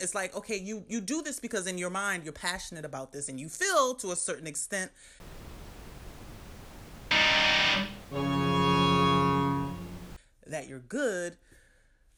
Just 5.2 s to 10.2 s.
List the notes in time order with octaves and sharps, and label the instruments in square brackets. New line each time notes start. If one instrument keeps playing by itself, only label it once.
[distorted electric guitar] G3 D#4
[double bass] F#2 F3 [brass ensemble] C#3 [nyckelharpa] C#5 G#5